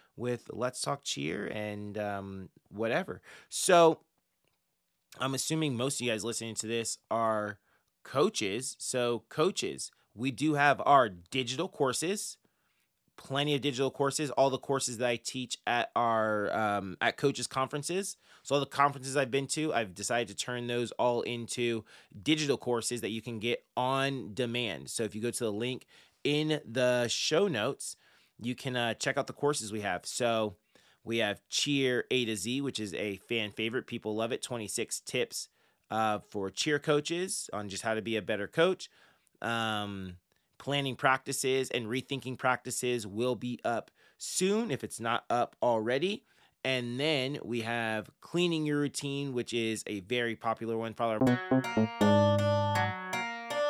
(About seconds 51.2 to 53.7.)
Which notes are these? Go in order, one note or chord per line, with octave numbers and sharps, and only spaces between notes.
C3
B2 F#3
C3
A#3
A2
G#2 D4
D4
F#3
A#3
D4